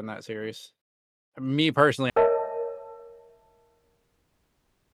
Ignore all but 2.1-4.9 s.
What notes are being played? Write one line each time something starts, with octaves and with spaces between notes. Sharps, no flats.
A#4 C#5 D#5 E5 A5